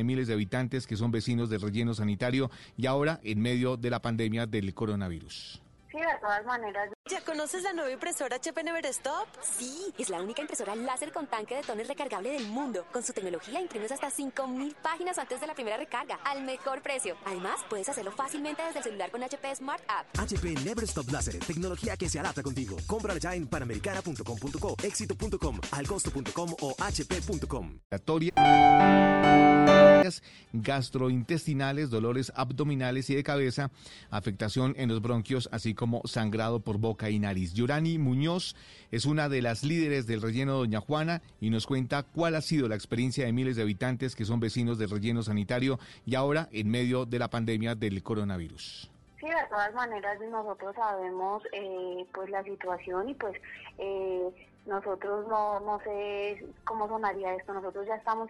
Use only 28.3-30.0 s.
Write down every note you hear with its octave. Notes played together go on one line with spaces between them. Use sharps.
D3 G5
F#5
G5
G3 D4
D3 F#5
G3 D4 D5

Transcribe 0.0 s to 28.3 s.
de miles de habitantes que son vecinos del relleno sanitario y ahora en medio de la pandemia del coronavirus. Sí, de todas maneras, ¿Ya conoces la nueva impresora HP Neverstop? Sí, es la única impresora láser con tanque de toner recargable del mundo. Con su tecnología imprimes hasta 5000 páginas antes de la primera recarga, al mejor precio. Además, puedes hacerlo fácilmente desde el celular con HP Smart App. HP Never Stop Láser, tecnología que se adapta contigo. Cómprala ya en panamericana.com.co, éxito.com, alcosto.com o hp.com.